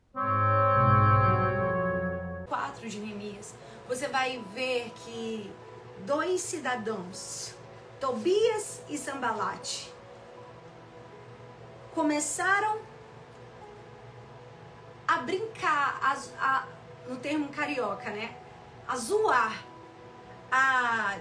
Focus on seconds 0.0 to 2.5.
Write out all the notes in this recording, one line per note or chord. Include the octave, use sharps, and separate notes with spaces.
G#2 C4 C#5
B1 G#2
F#3 G3
F2 F#3